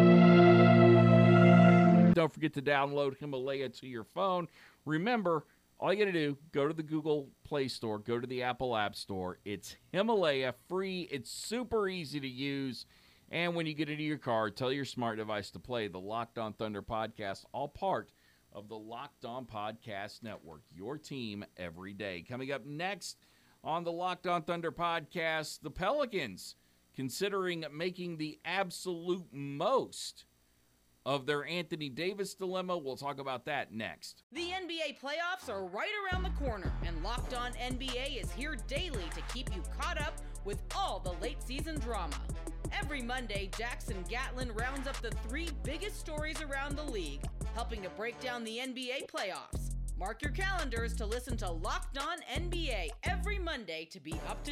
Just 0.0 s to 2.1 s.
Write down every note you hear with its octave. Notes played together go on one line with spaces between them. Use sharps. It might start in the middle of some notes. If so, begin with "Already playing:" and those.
Already playing: A#2 F3 E5
F5
A#2 F3 E5
F5
A2 F3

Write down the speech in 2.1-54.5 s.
Don't forget to download Himalaya to your phone. Remember, all you got to do, go to the Google Play Store, go to the Apple App Store. It's Himalaya free, it's super easy to use. And when you get into your car, tell your smart device to play the Locked On Thunder podcast, all part of the Locked On Podcast Network, your team every day. Coming up next on the Locked On Thunder podcast, the Pelicans considering making the absolute most of their Anthony Davis dilemma. We'll talk about that next. The NBA playoffs are right around the corner, and Locked On NBA is here daily to keep you caught up with all the late season drama. Every Monday, Jackson Gatlin rounds up the three biggest stories around the league, helping to break down the NBA playoffs. Mark your calendars to listen to Locked On NBA every Monday to be up to